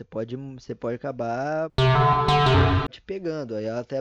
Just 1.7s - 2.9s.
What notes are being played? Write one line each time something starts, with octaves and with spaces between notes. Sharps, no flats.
C3
D3
D3
C3
F#2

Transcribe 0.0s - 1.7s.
pode, você pode acabar